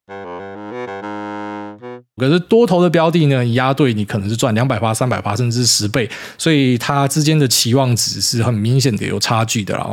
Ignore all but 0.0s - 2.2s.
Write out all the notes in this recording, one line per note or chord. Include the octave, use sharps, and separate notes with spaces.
G2
F2
G2
G#2
B2
G2
G#2
B2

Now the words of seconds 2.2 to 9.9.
可是多头的标的呢，你押对你可能是赚两百趴、三百趴，甚至是十倍，所以它之间的期望值是很明显的有差距的啦。